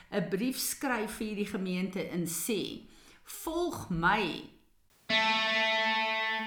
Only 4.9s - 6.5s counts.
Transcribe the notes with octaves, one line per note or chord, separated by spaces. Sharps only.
A3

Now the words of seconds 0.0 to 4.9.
'n brief skryf vir hierdie gemeente en sê: "Volg my